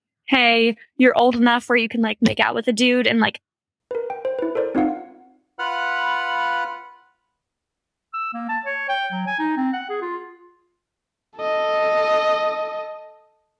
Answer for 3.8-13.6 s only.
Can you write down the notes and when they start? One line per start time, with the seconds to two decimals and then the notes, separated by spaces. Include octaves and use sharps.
3.91 A#4 B4
4.10 G5
4.25 C5
4.39 E4 B4
4.55 A4 A#4 C5 D5
4.75 C4 D#4 F4 F5 F#5
5.59 F4 B4 F#5 B5 F6 F#6
8.14 E6
8.34 A#3
8.49 A5
8.66 C#5
8.89 G5
9.12 F#3
9.27 G#5
9.39 D#4
9.57 C4
9.73 F#5
9.90 G#4
10.02 F4
11.37 A4 D#5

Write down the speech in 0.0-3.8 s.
hey, you're old enough where you can like make out with a dude and like